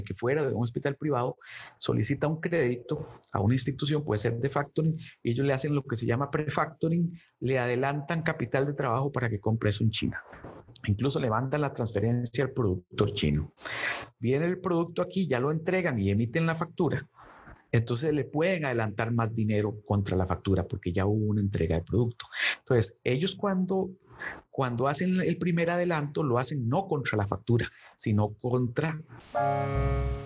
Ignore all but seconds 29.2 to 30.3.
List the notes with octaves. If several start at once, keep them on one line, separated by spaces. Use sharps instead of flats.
G#2 C#3 D5 F5 G#5
B1